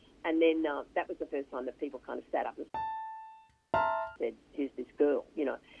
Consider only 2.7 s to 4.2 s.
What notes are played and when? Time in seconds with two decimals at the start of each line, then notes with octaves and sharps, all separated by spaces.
2.74 A5
3.74 E5 A5 A#5 C6 F6